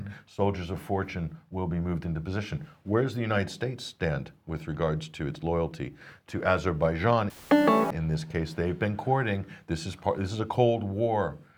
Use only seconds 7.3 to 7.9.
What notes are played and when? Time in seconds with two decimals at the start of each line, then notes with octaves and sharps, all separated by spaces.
7.51 E3 G3 C#4 D4
7.67 A3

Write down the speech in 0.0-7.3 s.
Mm-hmm. Soldiers of fortune will be moved into position. Where does the United States stand with regards to its loyalty to Azerbaijan?